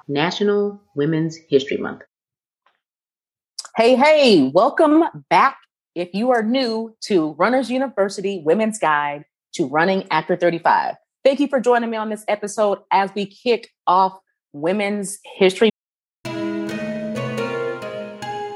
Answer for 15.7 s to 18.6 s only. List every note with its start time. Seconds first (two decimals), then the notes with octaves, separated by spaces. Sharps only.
16.25 G#3 E4
16.67 D#2 A3 D#5
17.15 C3 B3 C#5
17.37 C4 F4 A#4
17.82 G#3
18.22 G#4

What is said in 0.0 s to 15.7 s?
National Women's History Month. Hey, hey, welcome back. If you are new to Runners University Women's Guide to Running After 35, thank you for joining me on this episode as we kick off Women's History